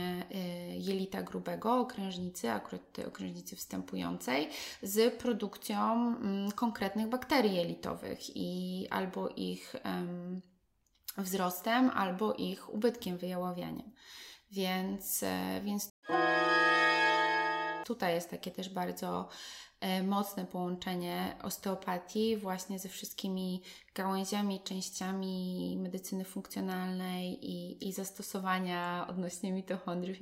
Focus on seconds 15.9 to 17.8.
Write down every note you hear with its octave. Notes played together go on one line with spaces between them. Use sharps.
E3 F4 A4 D#5 F#5 G#6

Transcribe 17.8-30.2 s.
tutaj jest takie też bardzo mocne połączenie osteopatii właśnie ze wszystkimi gałęziami, częściami medycyny funkcjonalnej i, i zastosowania odnośnie mitochondriów